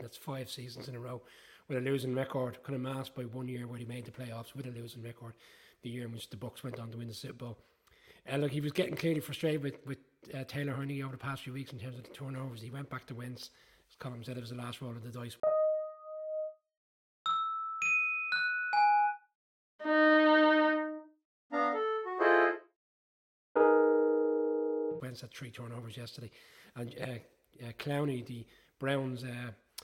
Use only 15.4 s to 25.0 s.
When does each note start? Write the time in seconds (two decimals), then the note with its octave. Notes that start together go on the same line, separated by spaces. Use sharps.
15.43 D#5
17.26 E6
17.82 D#7
18.32 F#6
18.73 G#5
19.84 D#4
21.53 B3 D4 F5 A#5
21.73 A4
22.06 F#4
22.19 E4 F4 G#4 A4 C5 D#5
23.56 D#4 G#4 A#4 B4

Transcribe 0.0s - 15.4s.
That's five seasons in a row with a losing record, kind of masked by one year where he made the playoffs with a losing record, the year in which the Bucs went on to win the Super Bowl. Uh, look, he was getting clearly frustrated with with uh, Taylor Heinicke over the past few weeks in terms of the turnovers. He went back to Wentz. As Colin said, it was the last roll of the dice.